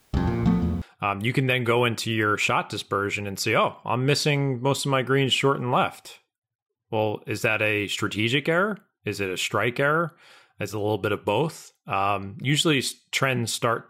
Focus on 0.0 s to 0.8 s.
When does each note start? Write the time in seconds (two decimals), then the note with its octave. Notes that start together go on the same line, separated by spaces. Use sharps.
0.14 C2 F2
0.27 A#2
0.46 F3 A3 B3
0.62 E2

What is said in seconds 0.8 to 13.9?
um, you can then go into your shot dispersion and say, oh, I'm missing most of my greens short and left. Well, is that a strategic error? Is it a strike error? Is a little bit of both? Um, usually trends start